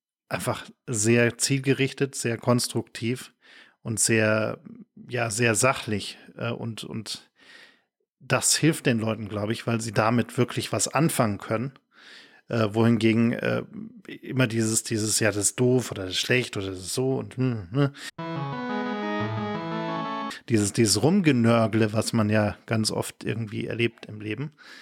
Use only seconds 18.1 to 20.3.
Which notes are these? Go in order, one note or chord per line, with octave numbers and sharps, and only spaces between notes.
E3
C#3
B3
G#3
G#3
D#4
A2
G#3
E3
A3
C#4
A3